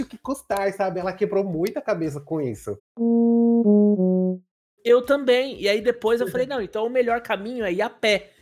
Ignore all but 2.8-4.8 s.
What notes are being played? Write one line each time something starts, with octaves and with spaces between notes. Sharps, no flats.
A#3
G#3
F#3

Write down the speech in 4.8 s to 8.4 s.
Eu também. E aí depois eu falei, não, então o melhor caminho é ir a pé.